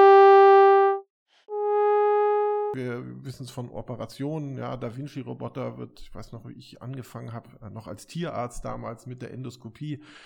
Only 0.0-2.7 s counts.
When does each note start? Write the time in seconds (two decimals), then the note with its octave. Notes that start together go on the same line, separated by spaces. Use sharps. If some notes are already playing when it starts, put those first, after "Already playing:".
Already playing: G4
1.51 G#4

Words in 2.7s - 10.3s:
Wir wissen es von Operationen. Ja, Da Vinci-Roboter wird, ich weiß noch, wie ich angefangen habe, äh, noch als Tierarzt damals mit der Endoskopie, bin